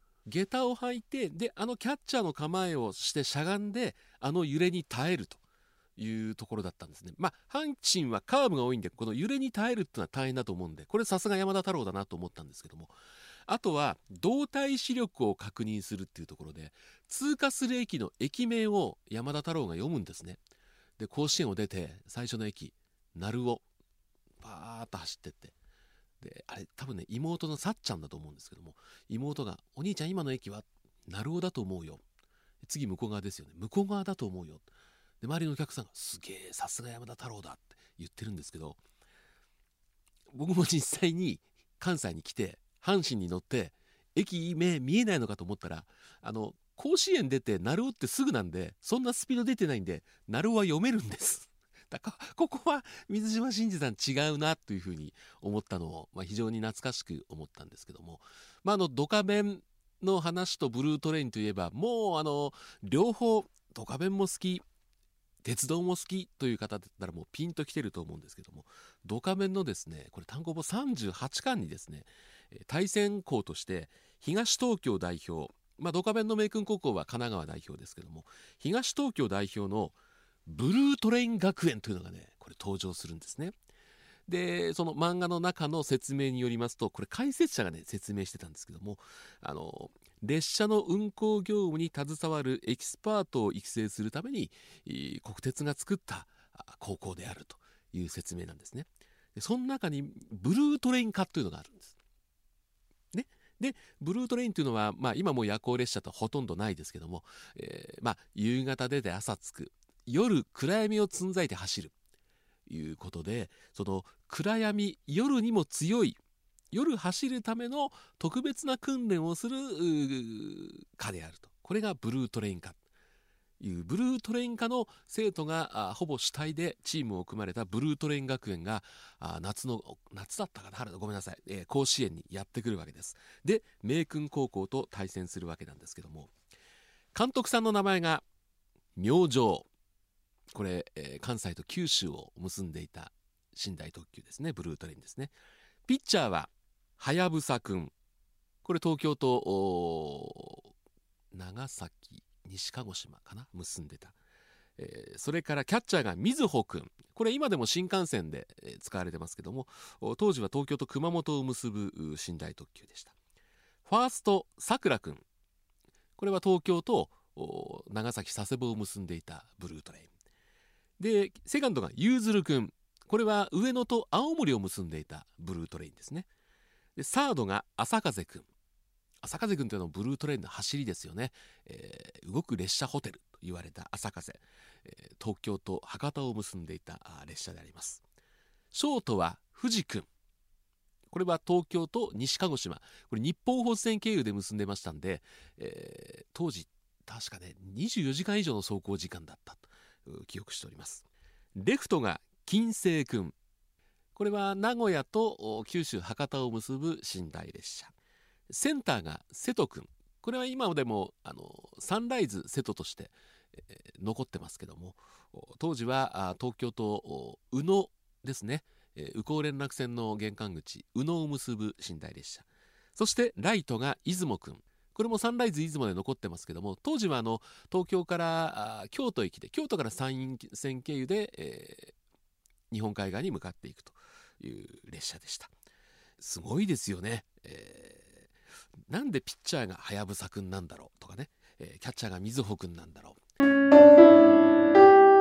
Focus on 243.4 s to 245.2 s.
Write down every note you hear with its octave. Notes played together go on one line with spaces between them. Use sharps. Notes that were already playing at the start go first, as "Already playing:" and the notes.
Already playing: C#4
D4
E4
G4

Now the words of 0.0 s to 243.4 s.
下駄を履いてであのキャッチャーの構えをしてしゃがんであの揺れに耐えると。いうところだったんですね。まあ、阪神はカーブが多いんで、この揺れに耐えるっていうのは大変だと思うんで、これさすが山田太郎だなと思ったんですけども、あとは動体視力を確認するっていうところで、通過する駅の駅名を山田太郎が読むんですね。で、甲子園を出て、最初の駅、鳴尾、バーッと走ってって、で、あれ、多分ね、妹のさっちゃんだと思うんですけども、妹が、お兄ちゃん今の駅は、鳴尾だと思うよ。次向こう側ですよね。向こう側だと思うよ。で周りのお客さんが「すげえさすが山田太郎だ」って言ってるんですけど僕も実際に関西に来て阪神に乗って駅名見えないのかと思ったらあの甲子園出て鳴尾ってすぐなんでそんなスピード出てないんで鳴尾は読めるんです。だからここは水島新司さん違うなというふうに思ったのを、まあ、非常に懐かしく思ったんですけども、まあ、あのドカベンの話とブルートレインといえばもうあの両方ドカベンも好き鉄道も好きという方だったらもうピンときてると思うんですけども ドカベンのですねこれ単行本38巻にですね 対戦校として東東京代表まあドカベンの名君高校は神奈川代表ですけども東東京代表のブルートレイン学園というのがねこれ登場するんですね。でその漫画の中の説明によりますとこれ解説者がね説明してたんですけどもあの列車の運行業務に携わるエキスパートを育成するために国鉄が作った高校であるという説明なんですね。でその中にブルートレイン科というのがあるんです。ね。でブルートレインというのは、まあ、今も夜行列車とほとんどないですけども、えー、まあ、夕方出て朝着く夜暗闇をつんざいて走る。いうことでその暗闇夜にも強い夜走るための特別な訓練をする科であると。これがブルートレイン科いうブルートレイン科の生徒がほぼ主体でチームを組まれたブルートレイン学園が夏の夏だったかな？春のごめんなさい、えー、甲子園にやってくるわけです。で名君高校と対戦するわけなんですけども。監督さんの名前が明星。これ、えー、関西と九州を結んでいた寝台特急ですね。ブルートレインですね。ピッチャーははやぶさくん。これ東京と長崎西鹿児島かな？結んでた、えー、それからキャッチャーがみずほくん。これ今でも新幹線で使われてますけども当時は東京と熊本を結ぶ寝台特急でした。ファーストさくらくん。これは東京と長崎佐世保を結んでいたブルートレイン。でセカンドがゆうずるくんこれは上野と青森を結んでいたブルートレインですね。でサードが朝風くん朝風くんというのはブルートレインの走りですよね、えー、動く列車ホテルと言われた朝風、えー、東京と博多を結んでいた列車であります。ショートは富士くんこれは東京と西鹿児島。これ日本放線経由で結んでましたんで、えー、当時 確かね24時間以上の走行時間だった 記憶しております。レフトが金星くんこれは名古屋と九州博多を結ぶ寝台列車。センターが瀬戸くんこれは今でもあのサンライズ瀬戸として、えー、残ってますけども当時は東京と宇野ですね、えー、宇高連絡船の玄関口宇野を結ぶ寝台列車。そしてライトが出雲くんこれもサンライズ出雲で残ってますけども当時はあの東京から京都駅で京都から山陰線経由で、えー、日本海側に向かっていくという列車でした。すごいですよね、えー、なんでピッチャーがはやぶさくんなんだろうとかね、えー、キャッチャーがみずほくんなんだろう。